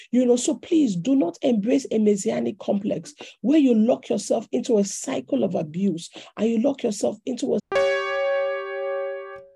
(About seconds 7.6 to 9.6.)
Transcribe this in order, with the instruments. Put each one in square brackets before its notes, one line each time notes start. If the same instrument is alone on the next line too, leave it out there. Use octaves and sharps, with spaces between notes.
[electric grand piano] G4 C#5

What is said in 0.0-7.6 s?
You know, so please do not embrace a messianic complex where you lock yourself into a cycle of abuse and you lock yourself into a